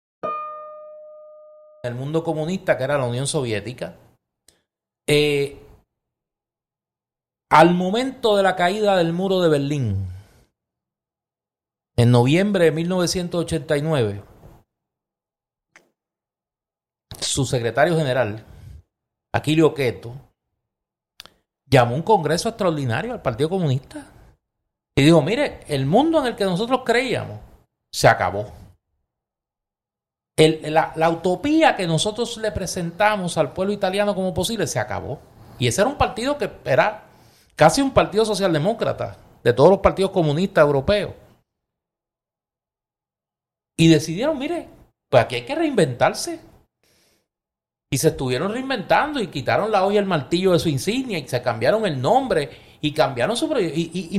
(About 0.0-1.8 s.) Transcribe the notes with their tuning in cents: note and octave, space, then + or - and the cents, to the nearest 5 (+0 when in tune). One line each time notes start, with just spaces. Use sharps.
D#5 -35